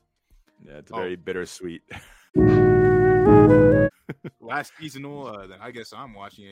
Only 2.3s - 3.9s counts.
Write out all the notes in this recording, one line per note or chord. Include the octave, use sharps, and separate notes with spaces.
A#1 G#2 D#3 F#4
A#1 G#2 D#3 G#4
B4
C#5